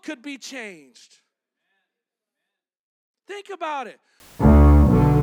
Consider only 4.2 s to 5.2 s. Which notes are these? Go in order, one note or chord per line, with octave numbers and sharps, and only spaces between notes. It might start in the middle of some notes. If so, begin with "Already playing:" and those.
D2
B1 D3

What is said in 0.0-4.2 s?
could be changed. Think about it.